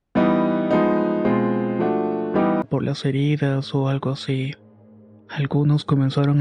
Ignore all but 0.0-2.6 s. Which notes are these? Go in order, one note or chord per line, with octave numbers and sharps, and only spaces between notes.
E3 G3 B3 D#4
F3 G#3 B3 D#4
B2 G#3 C4 F4
F3 A3 D4 F#4
E3 G3 B3 D#4 G4